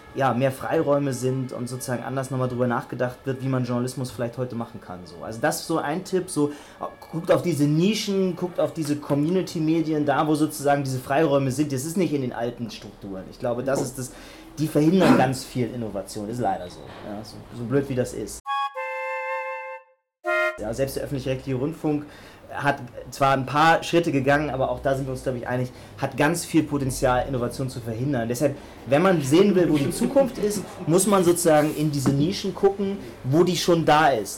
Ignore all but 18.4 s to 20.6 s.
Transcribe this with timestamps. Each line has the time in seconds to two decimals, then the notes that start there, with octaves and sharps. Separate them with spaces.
18.46 G#5 C#6
18.74 C5 A5
20.25 F4 D#5 F5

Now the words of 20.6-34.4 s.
Ja. Selbst der öffentlich-rechtliche Rundfunk hat zwar ein paar Schritte gegangen, aber auch da sind wir uns, glaube ich, einig, hat ganz viel Potenzial, Innovation zu verhindern. Deshalb, wenn man sehen will, wo die Zukunft ist, muss man sozusagen in diese Nischen gucken, wo die schon da ist.